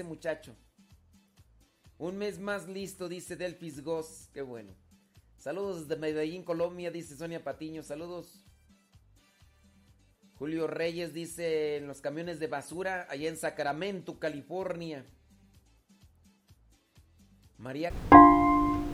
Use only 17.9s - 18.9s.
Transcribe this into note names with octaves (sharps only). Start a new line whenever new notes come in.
D4 F4 F5 C6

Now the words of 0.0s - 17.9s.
muchacho. Un mes más listo, dice Delphis Goss. Qué bueno. Saludos desde Medellín, Colombia, dice Sonia Patiño. Saludos. Julio Reyes dice en los camiones de basura allá en Sacramento, California. María